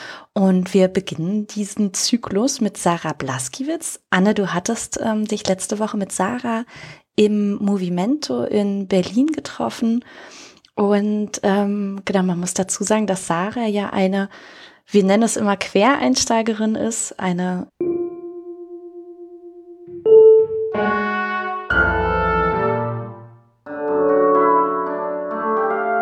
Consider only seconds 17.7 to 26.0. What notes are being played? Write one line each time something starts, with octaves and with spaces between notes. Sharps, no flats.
F4
A4
G#3 F#4
B1 F2 E3 A4 F6 F#6
A#2 G3
D3
F#2
F#4
E4
D4
A3
G4
F5